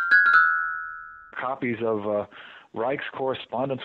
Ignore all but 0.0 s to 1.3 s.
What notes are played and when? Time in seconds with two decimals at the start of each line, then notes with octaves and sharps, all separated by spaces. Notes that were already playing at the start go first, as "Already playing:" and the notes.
Already playing: F6 G6
0.11 F#6 G#6
0.26 F6
0.33 E6 F#6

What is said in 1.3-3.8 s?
copies of uh, Reich's correspondence